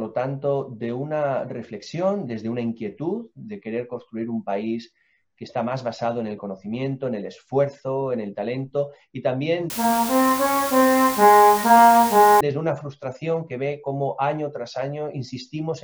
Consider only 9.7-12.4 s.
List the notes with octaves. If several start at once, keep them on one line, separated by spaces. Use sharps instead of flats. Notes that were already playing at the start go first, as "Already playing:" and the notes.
A#3
C4
C#4
C4
G#3
A#3
G#3